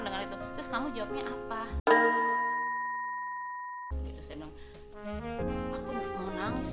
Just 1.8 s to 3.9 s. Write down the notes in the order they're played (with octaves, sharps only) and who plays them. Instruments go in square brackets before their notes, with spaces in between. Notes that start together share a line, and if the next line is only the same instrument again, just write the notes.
[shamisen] D#3 A#3 [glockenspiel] B5 A#6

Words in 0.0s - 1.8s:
dengan itu. Terus kamu jawabnya apa?